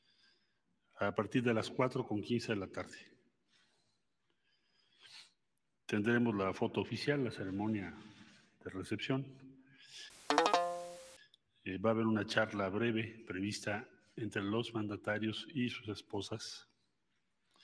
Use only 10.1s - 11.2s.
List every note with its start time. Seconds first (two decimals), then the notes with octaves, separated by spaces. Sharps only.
10.30 D3
10.38 E3
10.46 G#3
10.53 F3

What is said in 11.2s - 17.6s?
Eh, va a haber una charla breve prevista entre los mandatarios y sus esposas.